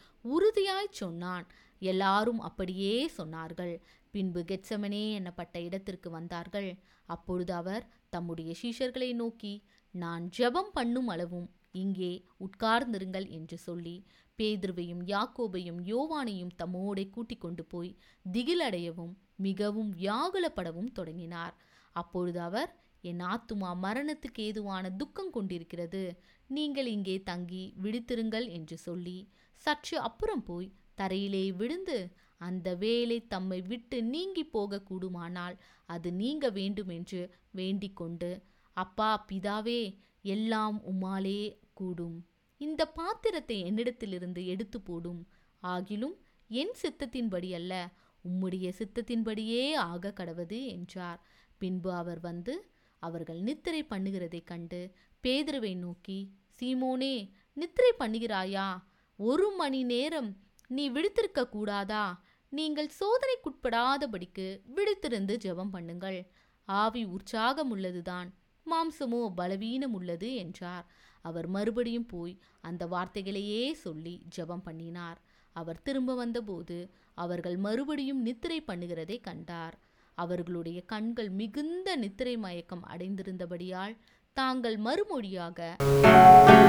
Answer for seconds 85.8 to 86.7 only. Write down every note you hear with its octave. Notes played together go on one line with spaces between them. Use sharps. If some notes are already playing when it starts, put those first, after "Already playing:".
Already playing: C#3
C#3 F#3 A3 E5
F#5
F#5
F#3 A3 C#4 G4